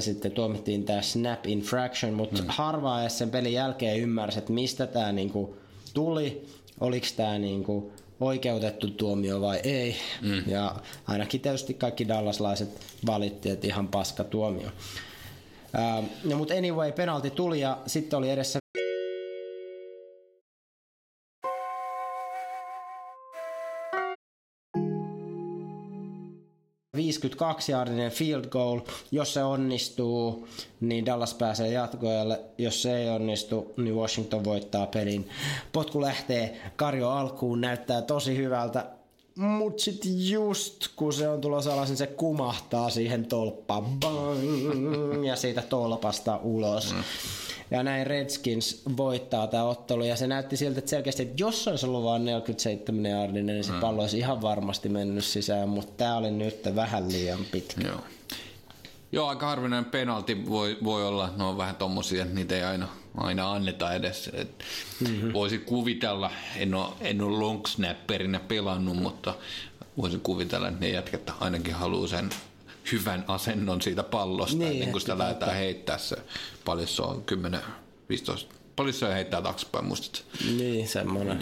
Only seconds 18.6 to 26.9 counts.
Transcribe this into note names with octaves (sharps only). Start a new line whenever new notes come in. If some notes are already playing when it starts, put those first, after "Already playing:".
F#4 A#4 C#5
C5 F#5
E5
F#4 F5
D#3 G3 F4 G#4 G#5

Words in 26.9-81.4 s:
52-jaardinen field goal. Jos se onnistuu, niin Dallas pääsee jatkoajalle. Jos se ei onnistu, niin Washington voittaa pelin. Potku lähtee, Karjo alkuun näyttää tosi hyvältä. Mut sit just kun se on tulossa alas, niin se kumahtaa siihen tolppaan. Bang, ja siitä tolpasta ulos. Mm. Ja näin Redskins voittaa tämä ottelu. Ja se näytti siltä, että selkeästi, että jos se olisi ollut vain 47 jardinen, niin se pallo olisi ihan varmasti mennyt sisään. Mutta tämä oli nyt vähän liian pitkä. Joo. Joo, aika harvinainen penalti voi, voi olla. Ne on vähän tommosia, että niitä ei aina, aina anneta edes. Et mm-hmm. Voisi kuvitella, en ole, en ole long snapperinä pelannut, mutta voisin kuvitella, että ne jätkät ainakin haluaa sen hyvän asennon siitä pallosta, niin, niin kun sitä lähdetään heittää se. Paljon se on 10, 15 paljon se heittää taaksepäin, muistat? Niin, semmoinen.